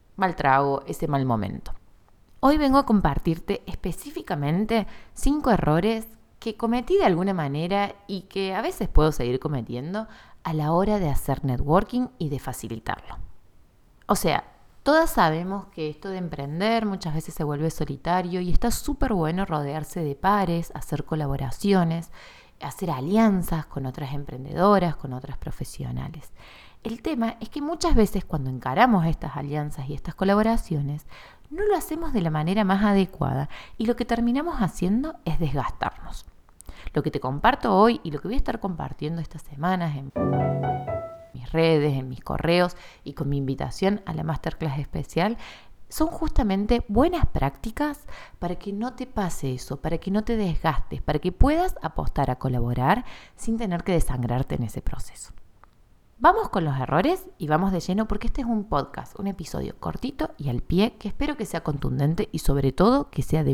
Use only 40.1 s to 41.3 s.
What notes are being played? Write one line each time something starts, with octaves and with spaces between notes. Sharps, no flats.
C#3 F#3 B3 D5
F#5
E5
F#5
E5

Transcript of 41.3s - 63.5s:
mis redes, en mis correos y con mi invitación a la masterclass especial son justamente buenas prácticas para que no te pase eso, para que no te desgastes, para que puedas apostar a colaborar sin tener que desangrarte en ese proceso. Vamos con los errores y vamos de lleno porque este es un podcast, un episodio cortito y al pie que espero que sea contundente y sobre todo que sea de